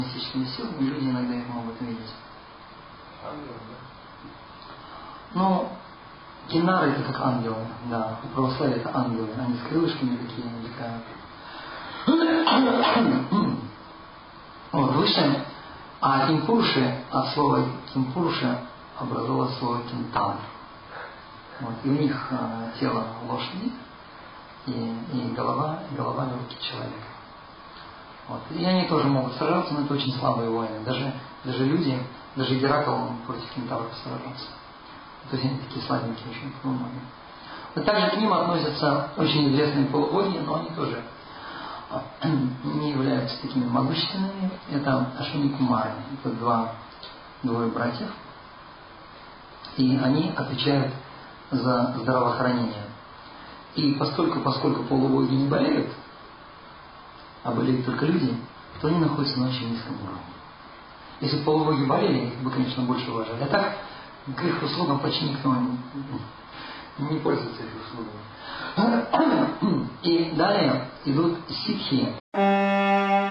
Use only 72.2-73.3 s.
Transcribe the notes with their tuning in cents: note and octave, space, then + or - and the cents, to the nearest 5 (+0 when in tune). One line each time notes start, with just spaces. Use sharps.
G3 +15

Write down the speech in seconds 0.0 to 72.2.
мистическими силами, и люди иногда их могут видеть. Ну, кинары это как ангелы, да. У православия это ангелы. Они с крылышками такие летают. Вот, выше. А кимпурши, от слова кимпурши образовалось слово кентавр. Вот, и у них э, тело лошади, и, и голова, и голова руки человека. Вот. И они тоже могут сражаться, но это очень слабые воины. Даже, даже люди, даже Геракл против кентавров сражался. То есть они такие слабенькие очень полумаги. Вот также к ним относятся очень известные полубоги, но они тоже а, не являются такими могущественными. Это Ашвини Кумары. Это два, двое братьев. И они отвечают за здравоохранение и поскольку, поскольку полубоги не болеют, а болеют только люди, то они находятся на очень низком уровне. Если бы полубоги болели, их бы, конечно, больше уважали. А так, к их услугам почти никто не, пользуется их услугами. И далее идут ситхи,